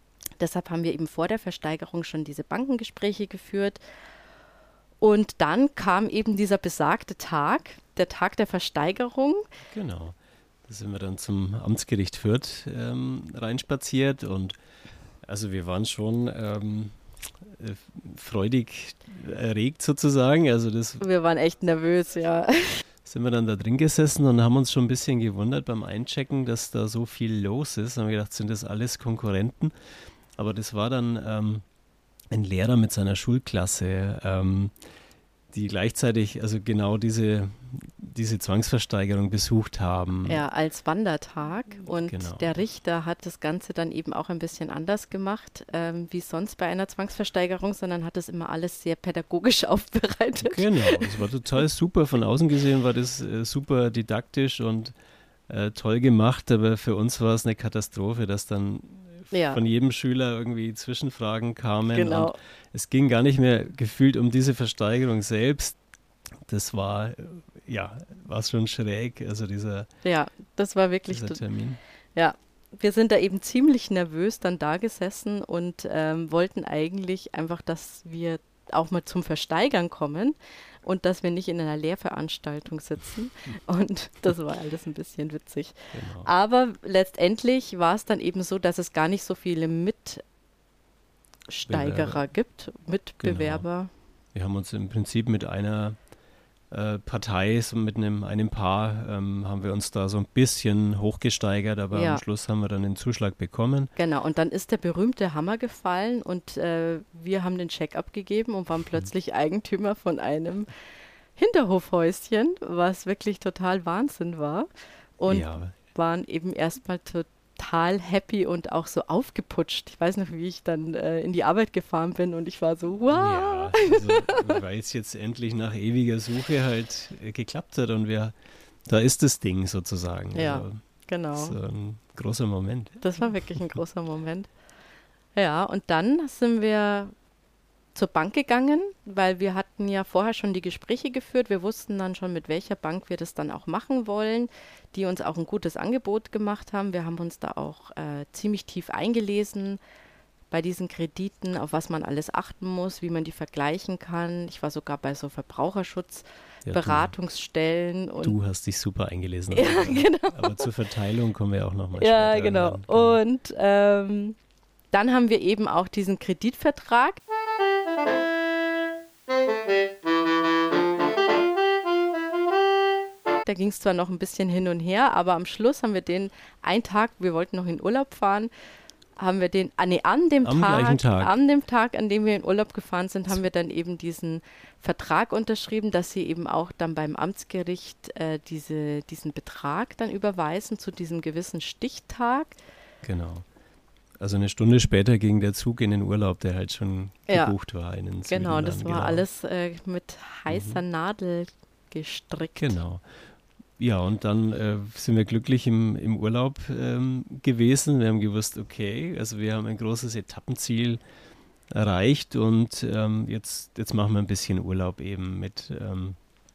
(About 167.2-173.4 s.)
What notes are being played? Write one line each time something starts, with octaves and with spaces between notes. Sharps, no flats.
A4
A4
G4
E4
D4
A3 C4 E4
C4
A3
G3
E3
E3
E3
D3 F3
D3 F3 A3
G4
A3 D4 F4
G4
F4
E4
F4
F4
G4
D4 F4 A4